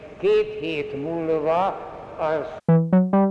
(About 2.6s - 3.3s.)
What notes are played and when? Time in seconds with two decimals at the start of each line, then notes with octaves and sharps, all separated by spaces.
2.68 E3
2.93 F#3
3.13 G3